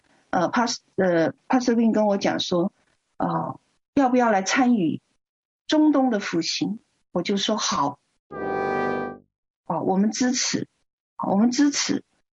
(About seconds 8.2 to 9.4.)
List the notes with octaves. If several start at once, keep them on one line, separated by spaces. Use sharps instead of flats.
G1 D2 D#3 B3 G4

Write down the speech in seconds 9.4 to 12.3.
啊，我们支持，我们支持。